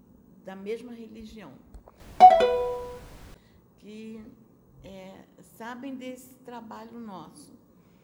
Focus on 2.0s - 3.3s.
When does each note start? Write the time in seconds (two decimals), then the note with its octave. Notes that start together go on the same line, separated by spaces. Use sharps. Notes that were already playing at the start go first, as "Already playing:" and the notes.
2.20 F#5
2.30 E5
2.40 B4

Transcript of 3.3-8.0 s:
que é, sabem desse trabalho nosso